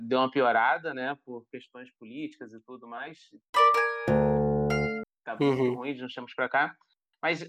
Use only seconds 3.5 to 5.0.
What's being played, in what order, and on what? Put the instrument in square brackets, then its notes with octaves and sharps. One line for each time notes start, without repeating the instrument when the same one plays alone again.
[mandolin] A#4 D5 B5
A#4 G#5
[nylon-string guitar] D2
[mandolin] F5